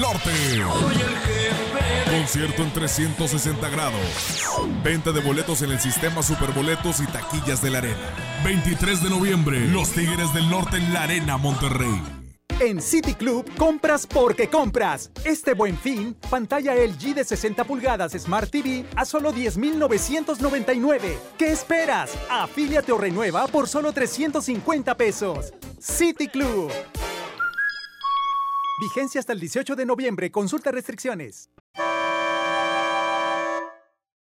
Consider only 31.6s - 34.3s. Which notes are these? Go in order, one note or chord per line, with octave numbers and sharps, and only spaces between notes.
E4 C#5 D5 G5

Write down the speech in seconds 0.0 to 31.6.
Norte. Concierto en 360 grados. Venta de boletos en el sistema Superboletos y taquillas de la Arena. 23 de noviembre, Los Tigres del Norte en la Arena Monterrey. En City Club compras porque compras. Este buen fin, pantalla LG de 60 pulgadas Smart TV a solo 10,999. ¿Qué esperas? Afíliate o renueva por solo 350 pesos. City Club. Vigencia hasta el 18 de noviembre. Consulta restricciones.